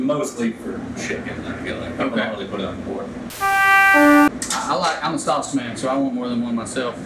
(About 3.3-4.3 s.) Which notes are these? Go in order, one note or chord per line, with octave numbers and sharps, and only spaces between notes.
G4
D4